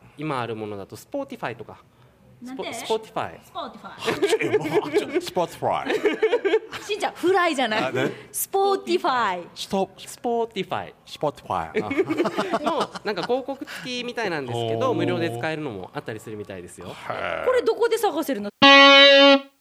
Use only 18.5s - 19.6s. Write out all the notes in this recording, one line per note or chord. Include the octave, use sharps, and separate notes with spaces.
C#4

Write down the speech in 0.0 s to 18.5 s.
今あるものだと Spotify とか。なんで？Spotify スポーティファイえもうちょスポーツフライ しんちゃんフライじゃない。スポーティファイスト Spotify スポーツフライあ のなんか広告付きみたいなんですけど無料で使えるのもあったりするみたいですよ。これどこで探せるの？